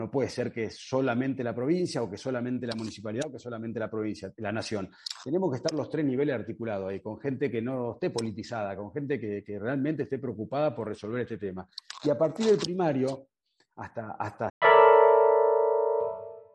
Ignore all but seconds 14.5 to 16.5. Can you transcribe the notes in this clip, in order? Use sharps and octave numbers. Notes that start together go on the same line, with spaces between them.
A4 A#4 C#5 D5 E5 B5